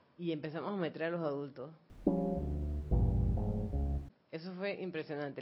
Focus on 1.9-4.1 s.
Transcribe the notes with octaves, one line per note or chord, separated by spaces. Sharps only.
F3 G3 C#4
D2
A1 E2 G2 A#2
F1 G#2
C#2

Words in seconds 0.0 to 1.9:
y empezamos a meter a los adultos,